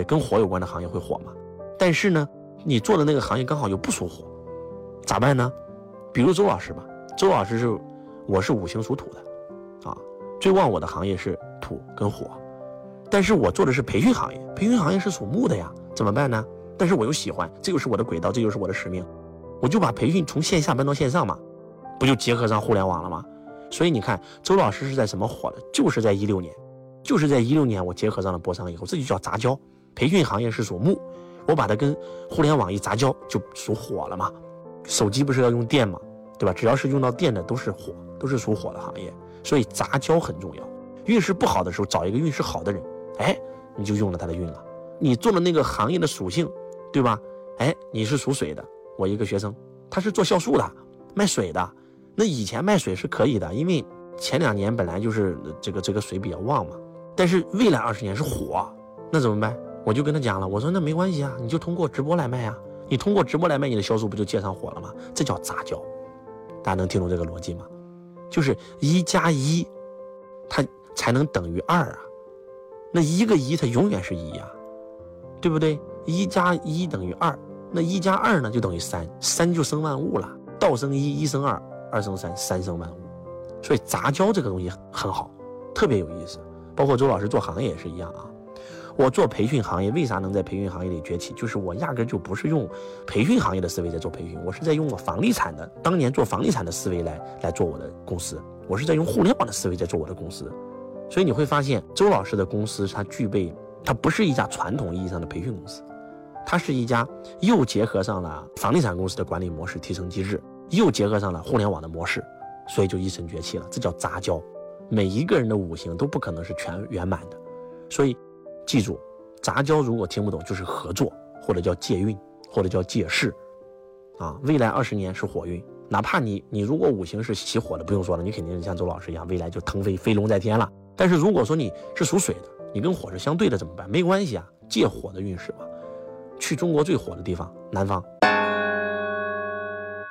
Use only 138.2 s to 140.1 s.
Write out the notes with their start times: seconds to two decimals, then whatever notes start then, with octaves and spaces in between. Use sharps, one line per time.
138.22 G2 G#3 C4 F#5 A5 C#6 F#6 G#6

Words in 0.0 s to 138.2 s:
跟火有关的行业会火嘛？但是呢，你做的那个行业刚好又不属火，咋办呢？比如周老师吧，周老师是，我是五行属土的，啊，最旺我的行业是土跟火，但是我做的是培训行业，培训行业是属木的呀，怎么办呢？但是我又喜欢，这就是我的轨道，这就是我的使命，我就把培训从线下搬到线上嘛，不就结合上互联网了吗？所以你看，周老师是在什么火的？就是在一六年，就是在一六年，我结合上了博商以后，这就叫杂交。培训行业是属木，我把它跟互联网一杂交，就属火了嘛。手机不是要用电吗？对吧？只要是用到电的，都是火，都是属火的行业。所以杂交很重要。运势不好的时候，找一个运势好的人，哎，你就用了他的运了。你做的那个行业的属性，对吧？哎，你是属水的，我一个学生，他是做酵素的，卖水的。那以前卖水是可以的，因为前两年本来就是这个这个水比较旺嘛。但是未来二十年是火，那怎么办？我就跟他讲了，我说那没关系啊，你就通过直播来卖啊。你通过直播来卖，你的销售不就接上火了吗？这叫杂交，大家能听懂这个逻辑吗？就是一加一，它才能等于二啊。那一个一它永远是一呀，对不对？一加一等于二，那一加二呢就等于三，三就生万物了，道生一，一生二。二生三，三生万物，所以杂交这个东西很好，特别有意思。包括周老师做行业也是一样啊。我做培训行业，为啥能在培训行业里崛起？就是我压根就不是用培训行业的思维在做培训，我是在用我房地产的当年做房地产的思维来来做我的公司。我是在用互联网的思维在做我的公司。所以你会发现，周老师的公司它具备，它不是一家传统意义上的培训公司，它是一家又结合上了房地产公司的管理模式、提成机制。又结合上了互联网的模式，所以就一身崛起了。这叫杂交，每一个人的五行都不可能是全圆满的，所以记住，杂交如果听不懂，就是合作，或者叫借运，或者叫借势。啊，未来二十年是火运，哪怕你你如果五行是喜火的，不用说了，你肯定是像周老师一样，未来就腾飞飞龙在天了。但是如果说你是属水的，你跟火是相对的怎么办？没关系啊，借火的运势嘛，去中国最火的地方，南方，